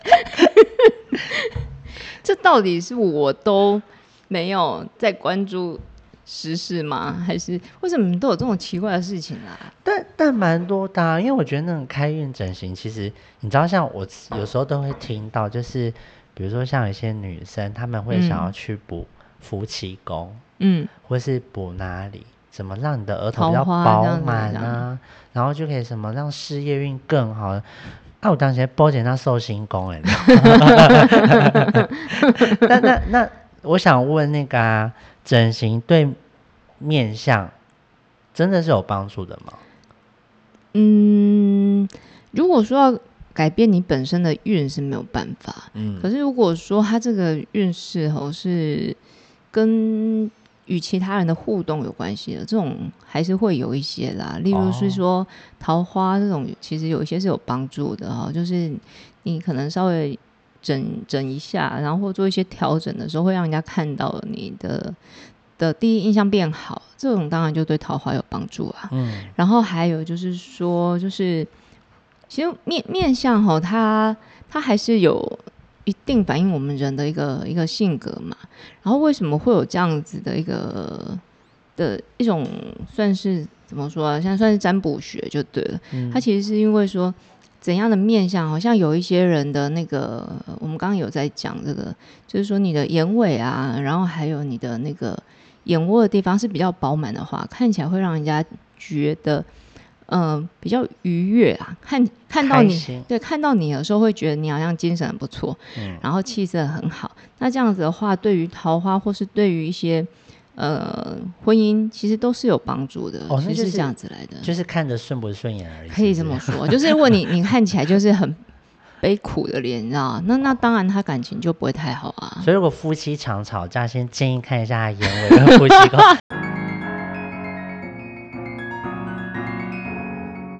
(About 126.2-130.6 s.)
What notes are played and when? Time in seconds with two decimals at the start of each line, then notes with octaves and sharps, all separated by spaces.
126.30 G#1 G#2 D#3 F#3 G#6
126.43 C#7
126.56 C7
126.68 C7
126.81 F#1 F#2 C#3 G#6
126.98 C7
127.15 D#7
127.32 F#1 F#2 C#3 C#7
127.44 C7
127.57 A#6
127.69 C#7
127.82 C2 A#2 F3 C#7
127.99 D#7
128.16 C#7
128.33 C2 A#2 F3 C#7
128.46 C7
128.58 G#6
128.71 A#5
128.83 C2 A#2 F#3 D#6
129.07 F#6
129.18 G#6
129.34 C2 A#2 F#3 A#6
129.47 C7
129.60 C#7
129.72 D#7
129.85 F1 D#2 C#3 F#3 D#7
130.35 C#3 F#3 C#7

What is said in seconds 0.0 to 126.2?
这到底是我都没有在关注时事吗？还是为什么都有这种奇怪的事情啊？但但蛮多的，因为我觉得那种开运整形，其实你知道，像我有时候都会听到，就是比如说像有些女生，她们会想要去补夫妻宫，嗯，或是补哪里，怎么让你的额头比较饱满啊，然后就可以什么让事业运更好。啊我当时包姐那寿星公哎，那那那，我想问那个啊，整形对面相真的是有帮助的吗？嗯，如果说要改变你本身的运是没有办法，嗯，可是如果说他这个运势哦是跟。与其他人的互动有关系的，这种还是会有一些啦。例如是说桃花这种，其实有一些是有帮助的哈。就是你可能稍微整整一下，然后做一些调整的时候，会让人家看到你的的第一印象变好。这种当然就对桃花有帮助啊。嗯。然后还有就是说，就是其实面面相哈，它它还是有。一定反映我们人的一个一个性格嘛，然后为什么会有这样子的一个的一种算是怎么说啊？现在算是占卜学就对了。它其实是因为说怎样的面相，好像有一些人的那个，我们刚刚有在讲这个，就是说你的眼尾啊，然后还有你的那个眼窝的地方是比较饱满的话，看起来会让人家觉得。嗯，比较愉悦啊，看看到你，对，看到你有时候会觉得你好像精神很不错，嗯，然后气色很好。那这样子的话，对于桃花或是对于一些呃婚姻，其实都是有帮助的。哦，那是这样子来的，就是看着顺不顺眼而已。可以这么说，就是如果你你看起来就是很。悲苦的脸，你知道那那当然，他感情就不会太好啊。所以，如果夫妻常吵架，先建议看一下眼尾跟夫妻宫